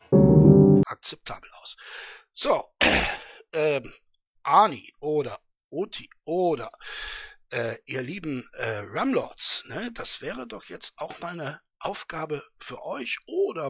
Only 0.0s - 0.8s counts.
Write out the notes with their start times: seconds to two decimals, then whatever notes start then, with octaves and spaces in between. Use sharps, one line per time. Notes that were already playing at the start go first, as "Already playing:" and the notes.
0.12 D2 C3 F#3 G3
0.28 D#3
0.44 G2 D3 G3 C4 G4